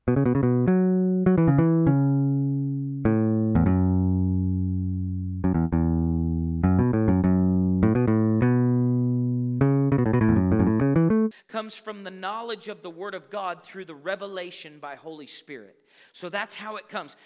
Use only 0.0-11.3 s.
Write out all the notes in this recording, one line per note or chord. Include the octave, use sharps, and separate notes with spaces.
B2
C#3
B2
C#3
B2
F#3
F#3
E3
C#3
E3
C#3
A2
E2
F#2
F#2
E2
E2
F#2
B2
A2
F#2
F#2
A2
B2
A2
B2
C#3
C#3
B2
A2
B2
A2
E2
F#2
A2
F#2
A2
C#3
E3
A3